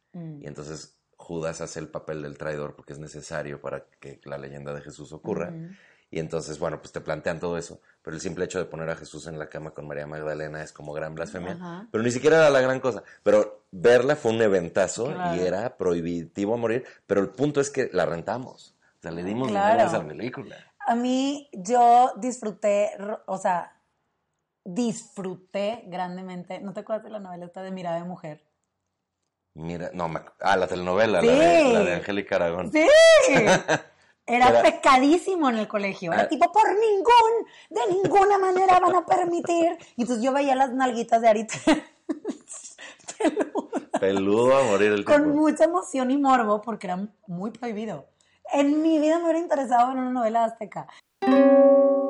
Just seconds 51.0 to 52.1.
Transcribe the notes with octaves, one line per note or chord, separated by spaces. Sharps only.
C4 C#4 G4 C#5